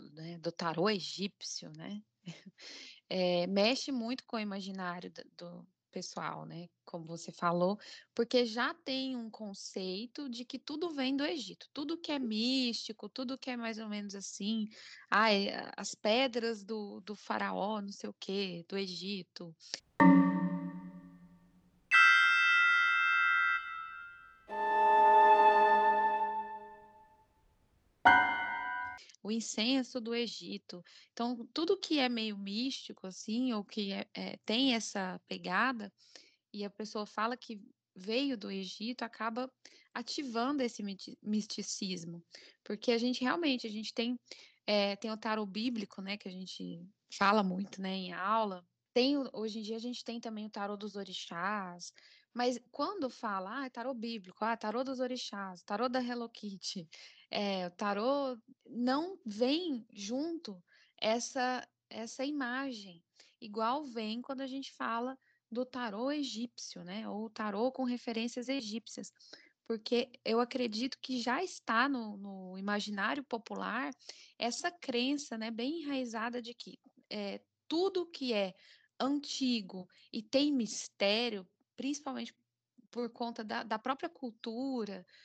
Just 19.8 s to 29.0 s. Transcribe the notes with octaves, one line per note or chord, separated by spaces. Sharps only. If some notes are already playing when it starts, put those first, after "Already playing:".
F3 F#3 C#4 D#4
E6 F6 G6 B6 C7 E7
G#3 A5
F#5 A#5 B5 F#6 G6 C7